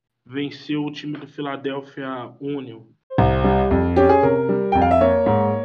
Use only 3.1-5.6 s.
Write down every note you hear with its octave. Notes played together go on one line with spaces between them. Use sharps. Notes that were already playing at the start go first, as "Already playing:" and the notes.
Already playing: C5
C2
G3
F2
C#4 G4
G#4
C3 A#4
G3
F2 G5
F5
E5
A#3 C#5
G#2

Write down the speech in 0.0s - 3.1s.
venceu o time do Philadelphia Union